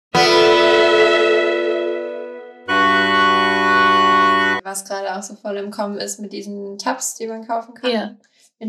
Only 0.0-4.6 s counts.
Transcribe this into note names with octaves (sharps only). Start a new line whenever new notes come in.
B3 F4 A4 D5 E5
G2 F#4 B4 C#6 F#6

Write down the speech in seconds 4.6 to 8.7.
was gerade auch so voll im Kommen ist mit diesen Tabs, die man kaufen kann ja. in